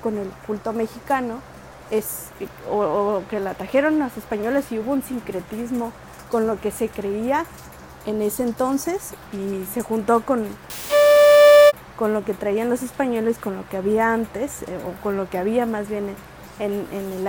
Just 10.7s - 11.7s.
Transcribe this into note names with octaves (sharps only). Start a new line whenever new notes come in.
D5